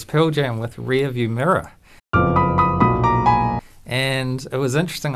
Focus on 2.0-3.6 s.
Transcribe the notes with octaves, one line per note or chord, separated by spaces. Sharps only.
F#1 F2 F3 B3 D6 F6
B5 D#6
B5 D#6
B1 A#2 F#3 A#3 B5 D#6
A#5 D6
G#5 B5